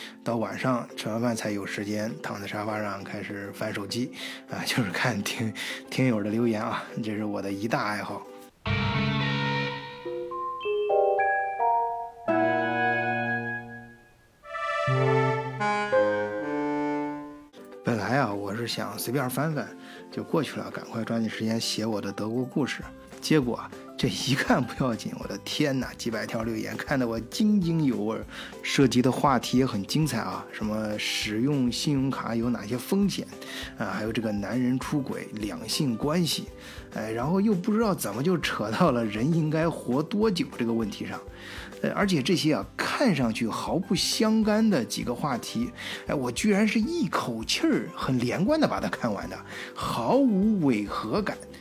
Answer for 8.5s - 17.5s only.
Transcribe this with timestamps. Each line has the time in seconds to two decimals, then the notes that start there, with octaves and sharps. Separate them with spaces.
8.67 G1 C2 G#2 A3 A#4
8.95 C#3 G#3 A3
9.21 B4 A#5
10.05 F4 B4
10.31 C6
10.61 G#4 E7 G7
10.89 G4 G#4 B4 D5 D#5 G5
11.18 G5 G#6 D7
11.59 A#4 F5 F#5 A#5
12.28 A#2 E4 E5 F#5 G#5
14.42 D5 E5
14.87 C3 A4
15.60 G#3
15.92 G#2 C5
16.39 D3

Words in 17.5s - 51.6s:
本来啊我是想随便翻翻就过去了，赶快抓紧时间写我的德国故事，结果。这一看不要紧，我的天哪！几百条留言看得我津津有味，涉及的话题也很精彩啊，什么使用信用卡有哪些风险啊，还有这个男人出轨、两性关系，哎，然后又不知道怎么就扯到了人应该活多久这个问题上，呃，而且这些啊看上去毫不相干的几个话题，哎，我居然是一口气儿很连贯的把它看完的，毫无违和感。